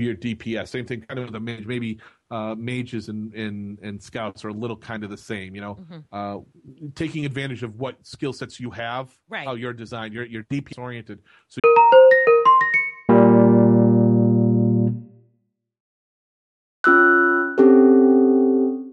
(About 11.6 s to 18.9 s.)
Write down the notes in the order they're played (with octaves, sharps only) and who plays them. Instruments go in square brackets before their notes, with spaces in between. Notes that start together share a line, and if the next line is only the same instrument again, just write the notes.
[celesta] A#4
A#5
C5
A#6
A#4
C6
A#6
C#7
[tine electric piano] A#2 G3
[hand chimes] C#4 F4 E6 F#6
C4 C#4 G4 A4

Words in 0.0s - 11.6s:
your DPS. Same thing, kind of with a mage. Maybe uh, mages and, and and scouts are a little kind of the same. You know, Mm-hmm. uh, taking advantage of what skill sets you have, Right. how you're designed. You're you're DPS oriented, so